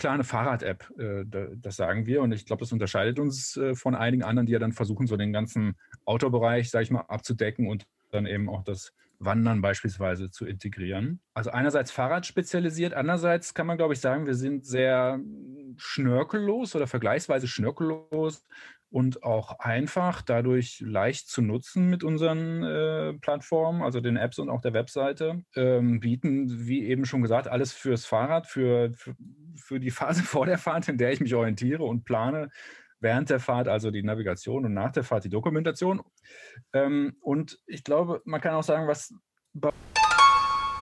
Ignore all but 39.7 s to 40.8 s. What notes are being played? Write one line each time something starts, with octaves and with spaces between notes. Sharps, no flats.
A5
D#6
F6
C#6